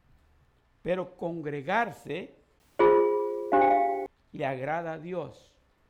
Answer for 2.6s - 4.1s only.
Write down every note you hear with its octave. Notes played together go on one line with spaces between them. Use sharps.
F4 G#4 C5
D4 G4 C5 F5
G5
F5